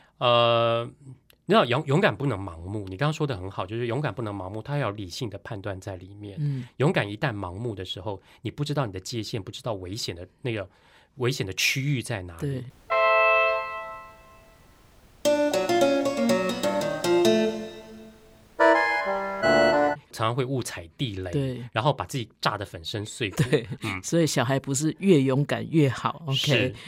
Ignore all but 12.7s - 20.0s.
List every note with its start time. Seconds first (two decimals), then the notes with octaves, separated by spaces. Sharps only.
12.91 A4 C5 E5
15.25 D4
15.53 F#3
15.69 F4
15.81 C#4
16.05 C#5
16.17 A#3
16.29 F#3
16.49 B3
16.63 G2
16.81 D#3
17.04 F3
17.25 A3
18.60 E4 A#4 B4 D5
18.75 G#5 C6
19.06 G3
19.42 D2 A#2 E5 F#6
19.72 D3 D4